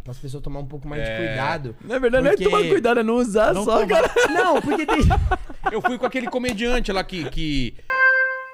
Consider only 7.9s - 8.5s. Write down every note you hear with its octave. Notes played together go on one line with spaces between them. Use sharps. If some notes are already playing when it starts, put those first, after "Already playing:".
Already playing: C5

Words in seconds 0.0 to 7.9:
Para as pessoas tomar um pouco mais de É. cuidado. Na verdade, Porque- é tomar cuidado, é não usar Não só, tomar. cara. Não, porque tem. Eu fui com aquele comediante lá que, que